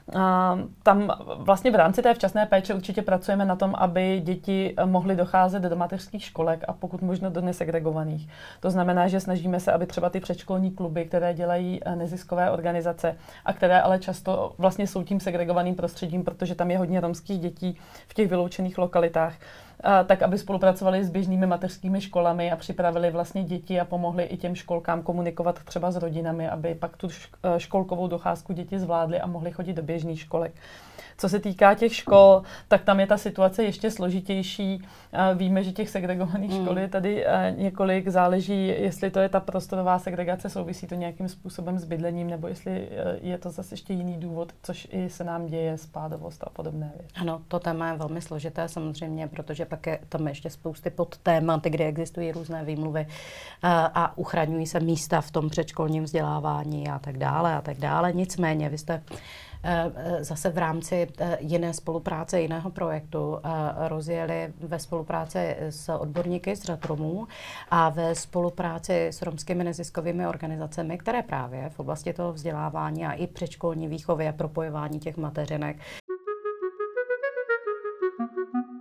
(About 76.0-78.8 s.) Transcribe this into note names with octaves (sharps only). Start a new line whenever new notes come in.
F#4
G#4
G#4
F#4
G#4
B4
B4
C#5
B4
A#4
G#4
G#4
F#4
A#3
F#4
B3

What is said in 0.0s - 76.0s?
Uh, tam vlastně v rámci té včasné péče určitě pracujeme na tom, aby děti mohly docházet do mateřských školek a pokud možno do nesegregovaných. To znamená, že snažíme se, aby třeba ty předškolní kluby, které dělají eh, neziskové organizace a které ale často vlastně jsou tím segregovaným prostředím, protože tam je hodně romských dětí v těch vyloučených lokalitách, tak aby spolupracovali s běžnými mateřskými školami a připravili vlastně děti a pomohli i těm školkám komunikovat třeba s rodinami, aby pak tu e, školkovou docházku děti zvládly a mohly chodit do běžných školek. Co se týká těch škol, tak tam je ta situace ještě složitější. Víme, že těch segregovaných hmm. škol je tady několik. Záleží, jestli to je ta prostorová segregace, souvisí to nějakým způsobem s bydlením, nebo jestli e, je to zase ještě jiný důvod, což i se nám děje, spádovost a podobné věci. Ano, to téma je velmi složité samozřejmě, protože pak je tam ještě spousty podtémat, kde existují různé výmluvy a uchraňují se místa v tom předškolním vzdělávání a tak dále a tak dále. Nicméně, vy jste Eh, eh, zase v rámci eh, jiné spolupráce, jiného projektu rozjeli ve spolupráci s odborníky z řad Romů a ve spolupráci s romskými neziskovými organizacemi, které právě v oblasti toho vzdělávání a i předškolní výchovy a propojování těch mateřinek